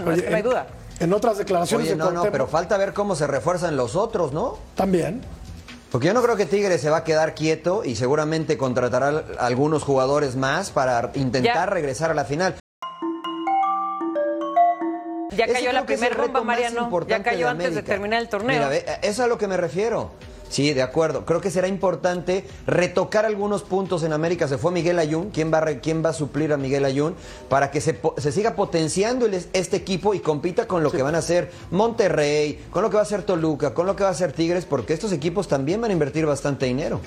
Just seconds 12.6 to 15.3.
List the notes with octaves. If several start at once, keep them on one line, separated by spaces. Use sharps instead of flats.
C6
E4
C6
G5
D6
E4
D5
C#6
F5
E4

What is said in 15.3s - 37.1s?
ya cayó la que es el primer rumba, reto más Mariano. Ya cayó antes de terminar el torneo. Mira, eso es a lo que me refiero. Sí, de acuerdo. Creo que será importante retocar algunos puntos en América. Se fue Miguel Ayun. ¿Quién va a, re- quién va a suplir a Miguel Ayun? Para que se, po- se siga potenciando el- este equipo y compita con lo que van a hacer Monterrey, con lo que va a hacer Toluca, con lo que va a hacer Tigres, porque estos equipos también van a invertir bastante dinero.